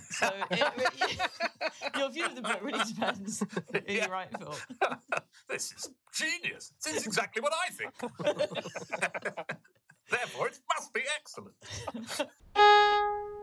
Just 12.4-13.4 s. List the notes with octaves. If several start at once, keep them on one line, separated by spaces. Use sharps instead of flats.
G#4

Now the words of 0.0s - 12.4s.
So it, your view of the book really depends who Yeah. you write for. this is genius. This is exactly what I think. Therefore, it must be excellent.